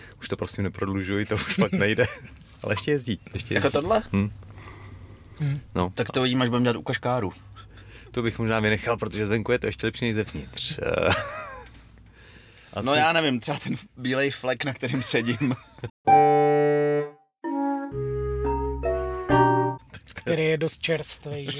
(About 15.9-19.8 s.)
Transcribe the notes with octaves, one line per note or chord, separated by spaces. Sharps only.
D3 G5
C#4 E4
C2 G#4
C#4 A#5
F#4 A#4 E5
B2 E3 C#4 D4 G4 D#5 A#5 D6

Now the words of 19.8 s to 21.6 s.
Který je dost čerstvý, že?